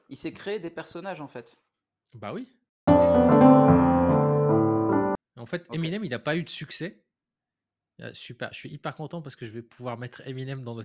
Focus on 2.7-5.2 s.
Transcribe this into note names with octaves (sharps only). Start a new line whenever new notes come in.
F2 D4
B3
D3 A3 D4
C4
F2
D3 A3
A2
G3 D4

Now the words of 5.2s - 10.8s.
En fait, Eminem, il n'a pas eu de succès. Euh, super, je suis hyper content parce que je vais pouvoir mettre Eminem dans le